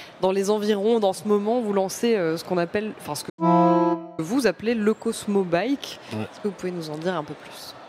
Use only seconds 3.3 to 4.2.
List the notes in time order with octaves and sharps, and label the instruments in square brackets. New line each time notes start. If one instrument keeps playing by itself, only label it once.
[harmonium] F3 E4